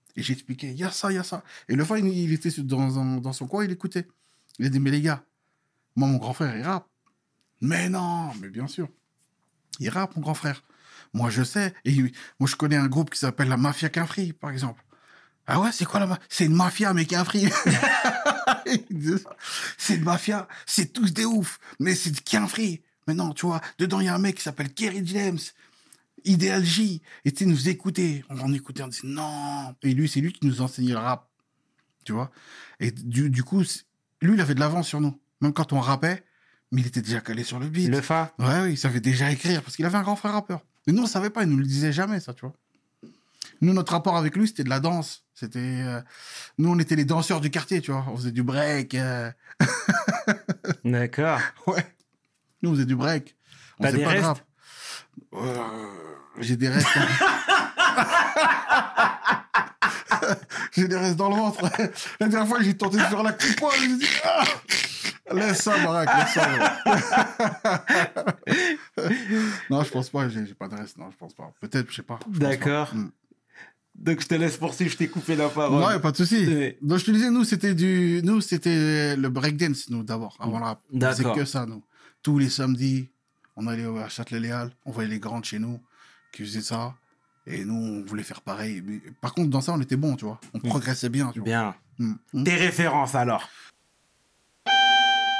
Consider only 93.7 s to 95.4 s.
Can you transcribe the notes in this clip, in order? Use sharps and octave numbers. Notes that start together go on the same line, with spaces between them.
G5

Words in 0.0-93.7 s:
Et j'ai expliqué, il y a ça, il y a ça. Et le fois, il, était dans, dans son coin, il écoutait. Il a dit, mais les gars, moi, mon grand frère, il rappe. Mais non, mais bien sûr. Il rappe, mon grand frère. Moi, je sais. Et moi, je connais un groupe qui s'appelle la Mafia Quinfri, par exemple. Ah ouais, c'est quoi la mafia C'est une mafia, mais Quinfri. C'est une mafia, c'est tous des oufs, mais c'est Quinfri. Mais non, tu vois, dedans, il y a un mec qui s'appelle Kerry James. Idéal J. Et tu nous écouter. On en écoutait, on disait non. Et lui, c'est lui qui nous enseignait le rap. Tu vois? Et du, du coup, lui, il avait de l'avance sur nous. Même quand on rappait, mais il était déjà calé sur le beat. Le fa Ouais, oui, il savait déjà écrire parce qu'il avait un grand frère rappeur. Mais nous, on savait pas, il nous le disait jamais, ça, tu vois. Nous, notre rapport avec lui, c'était de la danse. C'était, euh, nous, on était les danseurs du quartier, tu vois. On faisait du break. euh, D'accord. Ouais. Nous, on faisait du break. On T'as faisait des pas de restes rap. Euh, J'ai des restes. j'ai des restes dans le ventre. La dernière fois, j'ai tenté de faire la coupe, j'ai dit, ah Laisse ça, Barack, laisse ça. non, je pense pas, j'ai pas de reste. Non, je pense pas. Peut-être, je sais pas. D'accord. pas. Mm. Donc je te laisse poursuivre, je t'ai coupé la parole. Non, y a pas de souci. Donc, je te disais, nous, c'était du, nous, c'était le breakdance, nous, d'abord, avant faisait D'accord. que ça, nous. Tous les samedis, on allait à Châtelet-Léal, on voyait les grands de chez nous qui faisaient ça. Et nous, on voulait faire pareil. Mais, par contre, dans ça, on était bon, tu vois. On progressait bien, tu vois. Bien. Mm. Mm. Tes références alors